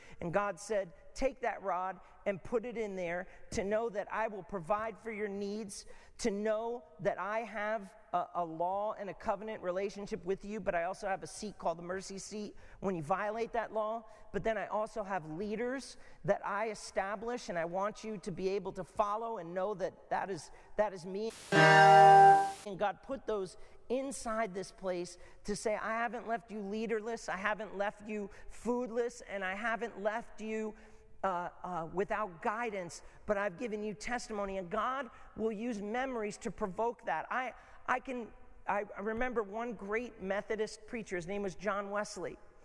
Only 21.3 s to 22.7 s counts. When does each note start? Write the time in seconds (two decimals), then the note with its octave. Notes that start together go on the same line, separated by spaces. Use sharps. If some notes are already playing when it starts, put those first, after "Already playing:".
21.52 D#3 G3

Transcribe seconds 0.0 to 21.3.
And God said, Take that rod and put it in there to know that I will provide for your needs, to know that I have a, a, law and a covenant relationship with you, but I also have a seat called the mercy seat when you violate that law. But then I also have leaders that I establish, and I want you to be able to follow and know that that is, that is me.